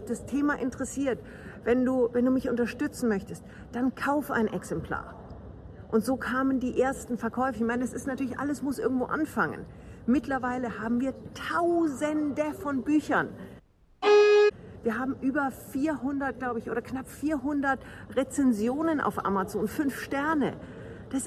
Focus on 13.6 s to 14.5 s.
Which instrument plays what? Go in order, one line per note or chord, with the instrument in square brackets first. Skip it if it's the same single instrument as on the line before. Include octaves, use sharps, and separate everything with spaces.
[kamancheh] G#4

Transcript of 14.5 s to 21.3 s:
Wir haben über 400, glaube ich, oder knapp 400 Rezensionen auf Amazon, fünf Sterne. Das